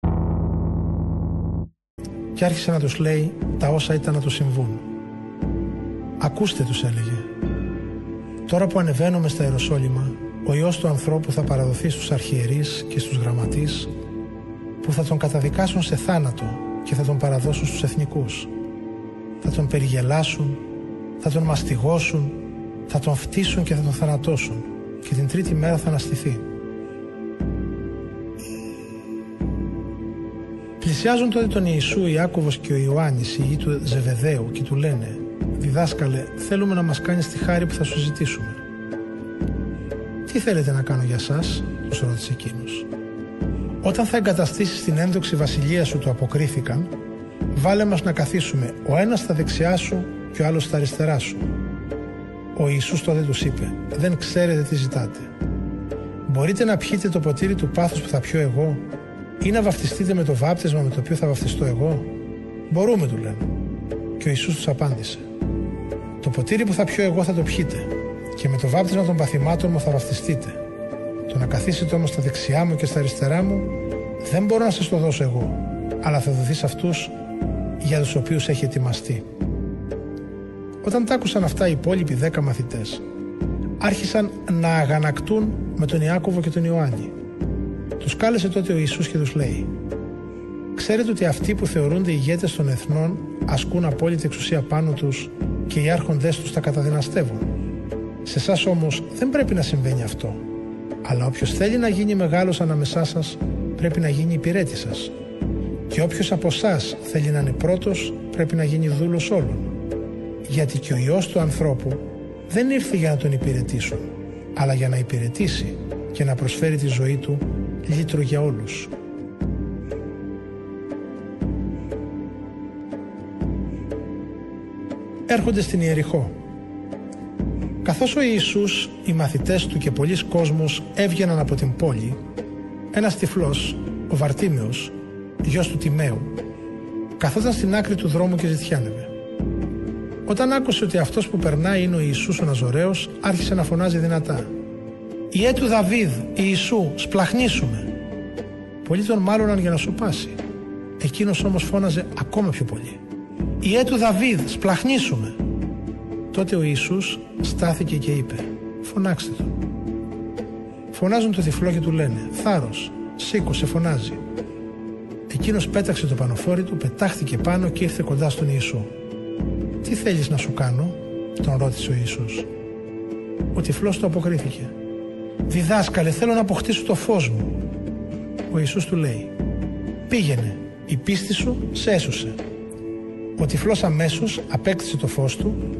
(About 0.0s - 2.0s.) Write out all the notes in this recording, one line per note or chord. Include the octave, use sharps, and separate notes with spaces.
G#1 E2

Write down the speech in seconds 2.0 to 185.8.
και άρχισε να τους λέει τα όσα ήταν να τους συμβούν. «Ακούστε» τους έλεγε. «Τώρα που ανεβαίνουμε στα Ιεροσόλυμα, ο Υιός του ανθρώπου θα παραδοθεί στους αρχιερείς και στους γραμματείς που θα τον καταδικάσουν σε θάνατο και θα τον παραδώσουν στους εθνικούς. Θα τον περιγελάσουν, θα τον μαστιγώσουν, θα τον φτύσουν και θα τον θανατώσουν και την τρίτη μέρα θα αναστηθεί. Πλησιάζουν τότε τον Ιησού Ιάκωβος και ο Ιωάννης, οι γη του Ζεβεδαίου και του λένε «Διδάσκαλε, θέλουμε να μας κάνεις τη χάρη που θα σου ζητήσουμε». «Τι θέλετε να κάνω για σας» τους ρώτησε εκείνος. «Όταν θα εγκαταστήσεις την ένδοξη βασιλεία σου» του αποκρίθηκαν «Βάλε μας να καθίσουμε ο ένας στα δεξιά σου και ο άλλος στα αριστερά σου». Ο Ιησούς τότε τους είπε «Δεν ξέρετε τι ζητάτε. Μπορείτε να πιείτε το ποτήρι του πάθους που θα πιω εγώ ή να βαφτιστείτε με το βάπτισμα με το οποίο θα βαφτιστώ εγώ; Μπορούμε, του λένε. Και ο Ιησούς τους απάντησε. Το ποτήρι που θα πιω εγώ θα το πιείτε και με το βάπτισμα των παθημάτων μου θα βαφτιστείτε. Το να καθίσετε όμως στα δεξιά μου και στα αριστερά μου δεν μπορώ να σας το δώσω εγώ, αλλά θα δοθεί σε αυτούς για τους οποίους έχει ετοιμαστεί. Όταν τα άκουσαν αυτά οι υπόλοιποι δέκα μαθητές, άρχισαν να αγανακτούν με τον Ιάκωβο και τον Ιωάννη τους κάλεσε τότε ο Ιησούς και τους λέει Ξέρετε ότι αυτοί που θεωρούνται ηγέτες των εθνών ασκούν απόλυτη εξουσία πάνω τους και οι άρχοντές τους τα καταδυναστεύουν. Σε εσάς όμως δεν πρέπει να συμβαίνει αυτό. Αλλά όποιος θέλει να γίνει μεγάλος ανάμεσά σας πρέπει να γίνει υπηρέτη σας. Και όποιος από εσάς θέλει να είναι πρώτος πρέπει να γίνει δούλος όλων. Γιατί και ο Υιός του ανθρώπου δεν ήρθε για να τον υπηρετήσουν, αλλά για να υπηρετήσει και να προσφέρει τη ζωή του λύτρο για όλους. Έρχονται στην Ιεριχώ. Καθώς ο Ιησούς, οι μαθητές του και πολλοί κόσμος έβγαιναν από την πόλη, ένας τυφλός, ο Βαρτίμιος, γιος του Τιμαίου, καθόταν στην άκρη του δρόμου και ζητιάνευε. Όταν άκουσε ότι αυτός που περνάει είναι ο Ιησούς ο Ναζωραίος, άρχισε να φωνάζει δυνατά. «Ιέ του Δαβίδ, Ιησού, σπλαχνίσουμε». Πολλοί τον μάλωναν για να σου πάσει. Εκείνος όμως φώναζε ακόμα πιο πολύ. «Ιέ του Δαβίδ, σπλαχνίσουμε». Τότε ο Ιησούς στάθηκε και είπε «Φωνάξτε τον». Φωνάζουν το τυφλό και του λένε «Θάρρος, σήκω, σε φωνάζει». Εκείνος πέταξε το πανοφόρι του, πετάχτηκε πάνω και ήρθε κοντά στον Ιησού. «Τι θέλεις να σου κάνω» τον ρώτησε ο Ιησούς. Ο τυφλός του αποκρίθηκε. «Διδάσκαλε, θέλω να αποκτήσω το φως μου». Ο Ιησούς του λέει «Πήγαινε, η πίστη σου σε έσωσε». Ο τυφλός αμέσως απέκτησε το φως του